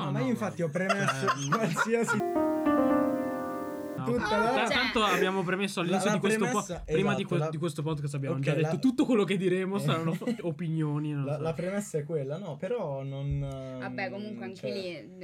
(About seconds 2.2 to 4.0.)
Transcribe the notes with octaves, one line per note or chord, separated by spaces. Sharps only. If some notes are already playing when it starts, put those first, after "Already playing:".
Already playing: F4 G4
D#4
D4
C4
D4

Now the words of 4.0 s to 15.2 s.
No. tutta Ta- la... Cioè- Tanto abbiamo premesso all'inizio La- di questo la po- prima di, esatto, que- la- di questo podcast abbiamo Ok, già detto la- tutto quello che diremo Eh. saranno opinioni. non La, so. la premessa è quella, no, però non... Vabbè, comunque anche cioè, lì